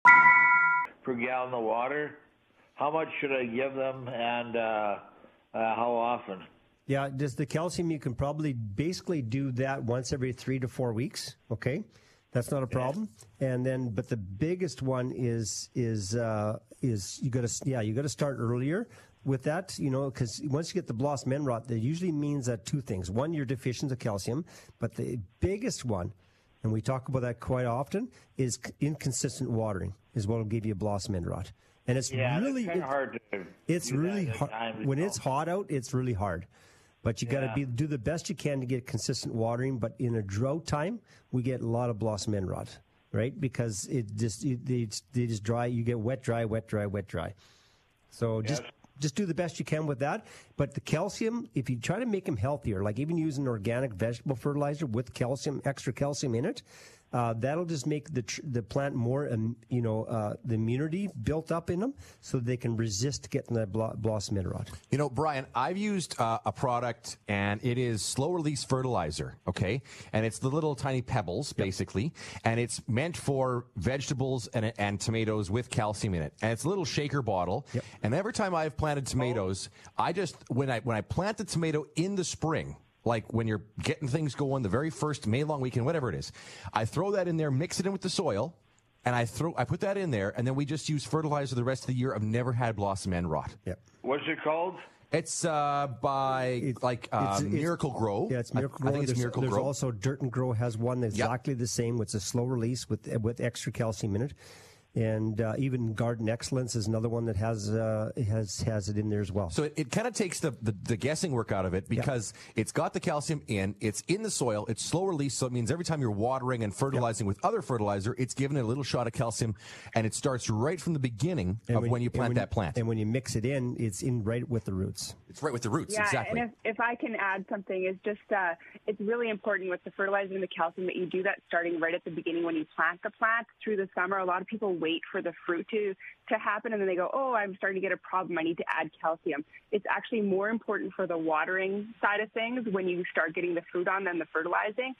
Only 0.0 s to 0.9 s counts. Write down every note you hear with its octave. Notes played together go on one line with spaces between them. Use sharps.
B5 F6 B6 C#7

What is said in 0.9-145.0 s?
per gallon of water. How much should I give them, and uh, uh, how often? Yeah, just the calcium. You can probably basically do that once every three to four weeks. Okay, that's not a problem. And then, but the biggest one is is uh, is you got to yeah you got to start earlier with that. You know, because once you get the blossom end rot, that usually means that two things: one, you're deficient of calcium, but the biggest one. And we talk about that quite often. Is inconsistent watering is what will give you blossom end rot, and it's Yeah, really it's hard to. it's really hard when it's hot out. It's really hard, but you got to be do the best you can to get consistent watering. But in a drought time, we get a lot of blossom end rot, right? Because it just it, they, they just dry. You get wet, dry, wet, dry, wet, dry. So just. Just do the best you can with that. But the calcium, if you try to make them healthier, like even using organic vegetable fertilizer with calcium, extra calcium in it, uh, that'll just make the tr- the plant more, um, you know, uh, the immunity built up in them, so they can resist getting that blo- blossom end rot. You know, Brian, I've used uh, a product and it is slow release fertilizer, okay? And it's the little tiny pebbles, basically, and it's meant for vegetables and, and tomatoes with calcium in it. And it's a little shaker bottle. Yep. And every time I've planted tomatoes, I just, when I, when I plant the tomato in the spring, like when you're getting things going, the very first May long weekend, whatever it is, I throw that in there, mix it in with the soil, and I throw, I put that in there, and then we just use fertilizer the rest of the year. I've never had blossom end rot. Yep. What's it called? It's uh, by It- like uh, it's- it's- Miracle-Gro. Yeah, it's I- Miracle I, Grow. think it's there's, Miracle there's Grow. also Dirt and Grow has one that's Yep. exactly the same. It's a slow release with with extra calcium in it, and uh, even Garden Excellence is another one that has uh, has has it in there as well. so it, it kind of takes the, the, the guessing work out of it because it's got the calcium in, it's in the soil, it's slow release, so it means every time you're watering and fertilizing with other fertilizer, it's given it a little shot of calcium, and it starts right from the beginning And of when, you plant when- that plant. and when you mix it in, it's in right with the roots. it's right with the roots, Yeah, exactly. and if, if I can add something, it's just uh, it's really important with the fertilizer and the calcium that you do that starting right at the beginning when you plant the plants through the summer. A lot of people wait for the fruit to to happen, and then they go, "Oh, I'm starting to get a problem. I need to add calcium." It's actually more important for the watering side of things when you start getting the fruit on than the fertilizing.